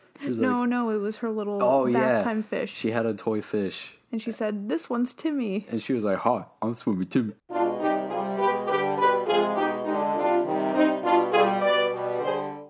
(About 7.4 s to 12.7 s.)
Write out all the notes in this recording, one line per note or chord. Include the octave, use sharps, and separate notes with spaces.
B2 G#3 D4 F4
C3 D#3 G3 D#4 G4
C3 G3 F4 G#4
B2 G#3 G4 B4
D3 G3 G4 B4
B2 G3 G4 B4
C3 F3 G#3 F4 G#4
B2 G#3 D#4 G4
D3 G#3 D#4 G4
C3 G3 D4 F4
C3 D#3 G3
C3 G3 C4 D#4
B2 G3 D4 F4
B2 G3 F4 G#4
B2 G3 B4 D5
B2 G3
D3 G3 G#4 C5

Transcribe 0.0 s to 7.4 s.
She was No, like, no, it was her little Oh bath yeah. time fish. She had a toy fish. and she said, This one's Timmy. And she was like, Hi, I'm Swimmy Timmy.